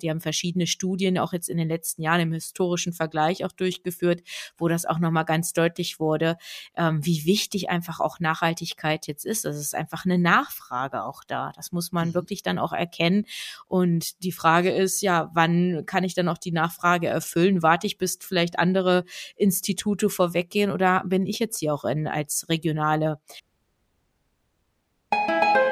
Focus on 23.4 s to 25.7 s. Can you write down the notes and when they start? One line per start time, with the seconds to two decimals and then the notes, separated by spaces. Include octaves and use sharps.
25.12 G#5
25.28 E4
25.42 G#5
25.55 C5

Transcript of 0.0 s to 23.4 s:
Die haben verschiedene Studien auch jetzt in den letzten Jahren im historischen Vergleich auch durchgeführt, wo das auch nochmal ganz deutlich wurde, ähm, wie wichtig einfach auch Nachhaltigkeit jetzt ist. Das ist einfach eine Nachfrage auch da. Das muss man mhm. wirklich dann auch erkennen. Und die Frage ist, ja, wann kann ich dann auch die Nachfrage erfüllen? Warte ich, bis vielleicht andere Institute vorweggehen oder bin ich jetzt hier auch in, als regionale